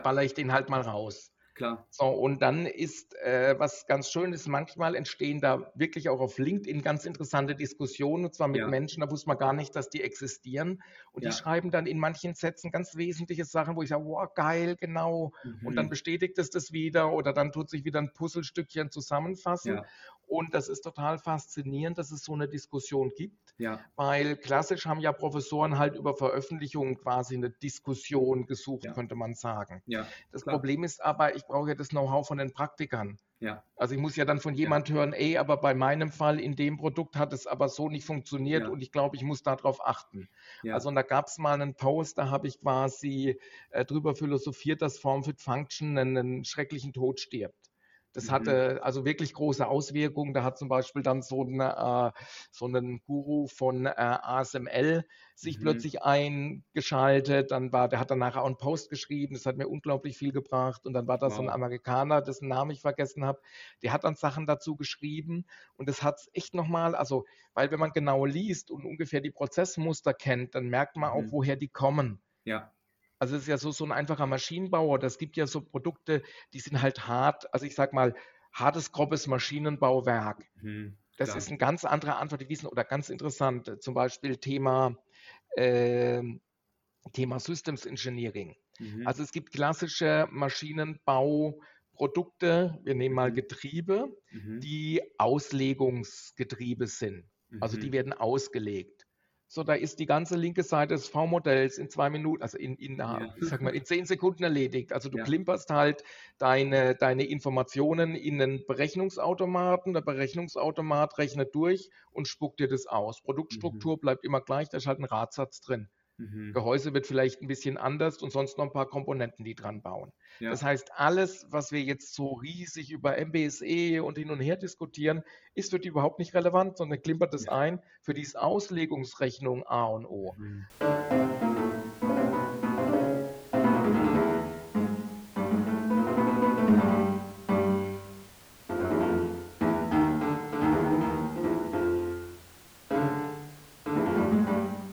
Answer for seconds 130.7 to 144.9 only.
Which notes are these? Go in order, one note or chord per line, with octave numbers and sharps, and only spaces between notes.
D3 D4
C3 C4
A#2 A#3
A2 A3
B2 B3
C#4
C3 C4
B2 B3
B2 B3
C3 C4
D4
C#3 C#4
C3 C4
B2 B3
A#2 A#3
G#2 G#3
D#2 D#3
D3
E2 E3
G#2 G#3
G2 G3
G#2 G#3
A2 A3
B3
A#2 A#3
C3 C4
B2 B3
B2 B3
B2 B3
A2 A3
G#2 G#3
G2 G3
G2 G3
G2 G3
F2 F3
F#2 F#3
E2 E3
F2 F3
E2 E3
D#2 D#3
D3
D3
D#2 D#3
E2 E3
D#3
E3
D#2 D#3
F3
E2 E3
F2 F3
C#3
D3
D3
E2 E3
F2 F3
G2 G3
G#2 G#3
G2 G3